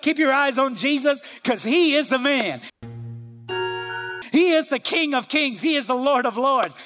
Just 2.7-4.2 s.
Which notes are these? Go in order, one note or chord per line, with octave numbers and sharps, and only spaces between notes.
A#2
F#4 A#4 F6 G#6 F7
F#6